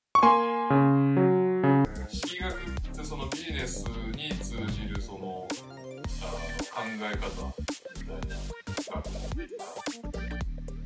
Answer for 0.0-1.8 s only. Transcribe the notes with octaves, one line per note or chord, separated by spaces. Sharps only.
C#6
A#3 G#5 C6
C#3
F#3
C#3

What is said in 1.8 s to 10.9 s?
式学って。そのビジネスに通じるその、あの考え方みたいな学問的な